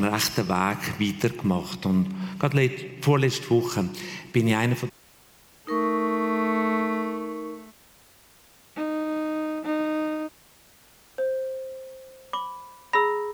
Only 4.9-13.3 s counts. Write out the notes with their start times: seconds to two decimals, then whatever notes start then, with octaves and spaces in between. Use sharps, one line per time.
5.67 A3 D#4 A#4 C#6
8.76 D#4
9.65 D#4
11.18 C5
12.33 B5 D6
12.93 G#4 A#5 B5 E6 A#6